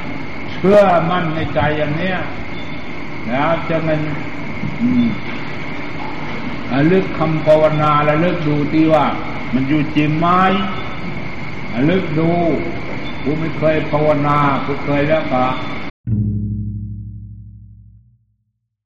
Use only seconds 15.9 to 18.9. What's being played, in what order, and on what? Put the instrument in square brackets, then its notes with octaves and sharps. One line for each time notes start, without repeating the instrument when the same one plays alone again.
[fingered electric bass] A#1 G#2